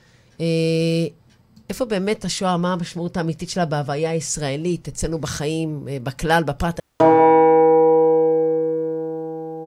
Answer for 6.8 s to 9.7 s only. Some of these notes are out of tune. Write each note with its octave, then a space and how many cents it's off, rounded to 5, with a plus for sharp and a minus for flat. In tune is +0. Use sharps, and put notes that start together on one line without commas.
E3 -45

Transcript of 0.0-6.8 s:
אה, איפה באמת השואה, מה המשמעות האמיתית שלה בהוויה הישראלית, אצלנו בחיים, אה, בכלל, בפרט?